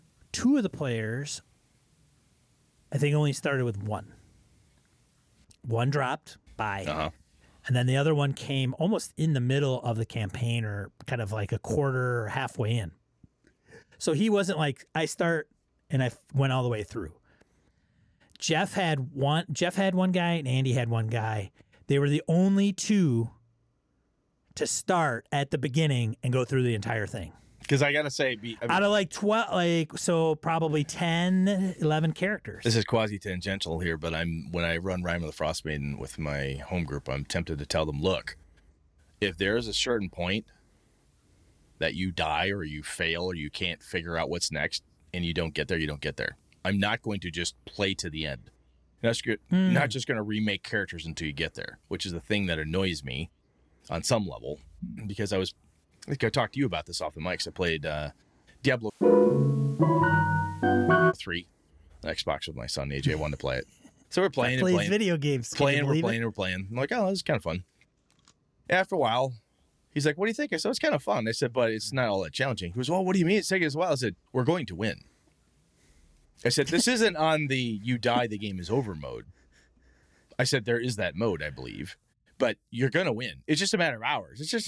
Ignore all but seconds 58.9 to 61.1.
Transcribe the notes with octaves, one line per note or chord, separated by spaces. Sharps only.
G#3 D4 F4 F#4 A#4 B4
C#3 A3
D#3 E4 F4 C#5 B5
G2 D#3 A#5 F#6
G2 B3 D4 F4 F#5 G6
E3 F#4 E5 C#6 F#6 G6